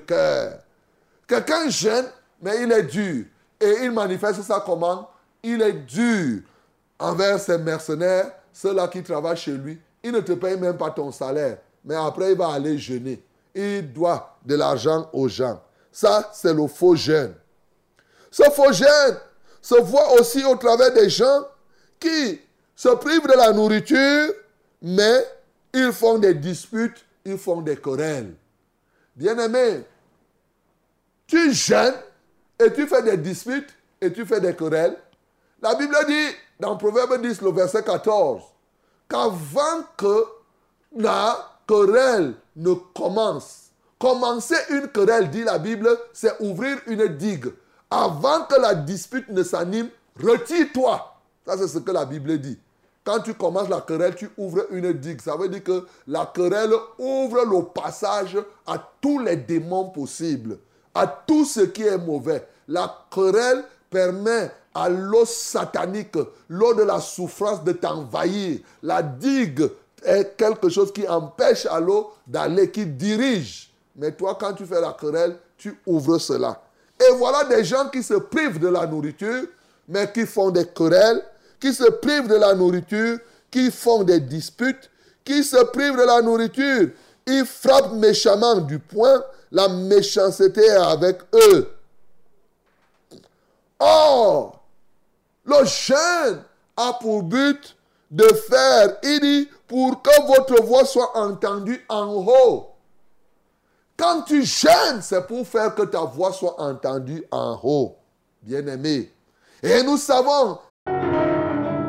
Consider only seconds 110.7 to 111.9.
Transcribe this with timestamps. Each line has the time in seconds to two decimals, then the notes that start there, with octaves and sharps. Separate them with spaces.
110.86 F#1 F#4
111.02 F#2 F4
111.07 D#3
111.13 D#4
111.18 F#1 E4
111.34 F#2 D#3
111.50 E1 D4
111.66 D3 G3 E4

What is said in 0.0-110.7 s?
cœur. Quelqu'un jeûne, mais il est dur. Et il manifeste ça comment? Il est dur envers ses mercenaires, ceux-là qui travaillent chez lui. Il ne te paye même pas ton salaire. Mais après, il va aller jeûner. Il doit de l'argent aux gens. Ça, c'est le faux jeûne. Ce faux jeûne se voit aussi au travers des gens qui se privent de la nourriture, mais ils font des disputes, ils font des querelles. Bien-aimé, tu jeûnes et tu fais des disputes et tu fais des querelles. La Bible dit dans Proverbe 10, le verset 14, qu'avant que la querelle ne commence, commencer une querelle, dit la Bible, c'est ouvrir une digue. Avant que la dispute ne s'anime, retire-toi. Ça, c'est ce que la Bible dit. Quand tu commences la querelle, tu ouvres une digue. Ça veut dire que la querelle ouvre le passage à tous les démons possibles à tout ce qui est mauvais. La querelle permet à l'eau satanique, l'eau de la souffrance de t'envahir. La digue est quelque chose qui empêche à l'eau d'aller, qui dirige. Mais toi, quand tu fais la querelle, tu ouvres cela. Et voilà des gens qui se privent de la nourriture, mais qui font des querelles, qui se privent de la nourriture, qui font des disputes, qui se privent de la nourriture. Ils frappent méchamment du poing la méchanceté avec eux. Or, le jeûne a pour but de faire, il dit, pour que votre voix soit entendue en haut. Quand tu jeûnes, c'est pour faire que ta voix soit entendue en haut. Bien-aimé. Et nous savons,